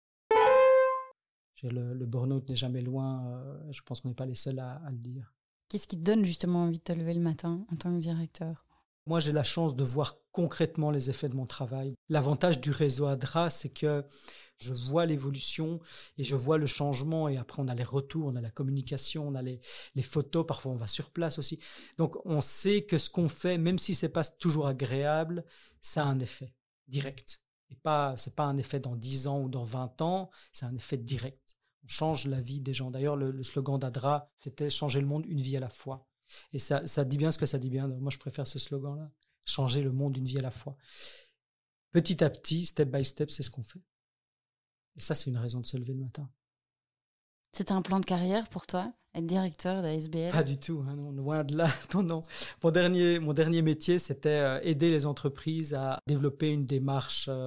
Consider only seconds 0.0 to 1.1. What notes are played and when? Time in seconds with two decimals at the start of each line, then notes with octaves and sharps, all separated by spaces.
0.31 A4
0.36 B4
0.41 G#5
0.46 C5